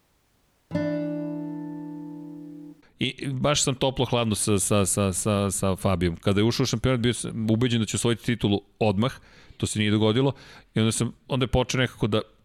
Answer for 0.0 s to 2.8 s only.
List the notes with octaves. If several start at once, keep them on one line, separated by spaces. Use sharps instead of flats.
E3 D4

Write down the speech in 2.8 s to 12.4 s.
i baš sam toplo hladno sa, sa, sa, sa, sa Fabijom. Kada je ušao u šampionat, bio sam ubeđen da će osvojiti titulu odmah, to se nije dogodilo, i onda, sam, onda je počeo nekako da